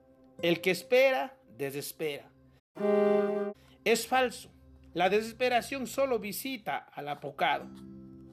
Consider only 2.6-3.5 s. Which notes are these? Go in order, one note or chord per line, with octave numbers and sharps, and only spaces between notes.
G#3 G4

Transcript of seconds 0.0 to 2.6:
El que espera, desespera.